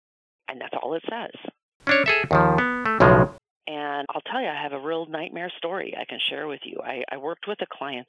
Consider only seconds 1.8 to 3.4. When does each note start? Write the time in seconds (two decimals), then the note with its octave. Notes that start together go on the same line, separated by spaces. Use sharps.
1.87 C#4 D4 C#5
2.06 G#4 A4 E5
2.31 D#2 D#3 F3
2.58 B3
2.86 A3
3.00 B1 A2 C#3 F3 G#3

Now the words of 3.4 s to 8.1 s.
And I'll tell you, I have a real nightmare story I can share with you. I, I worked with a client.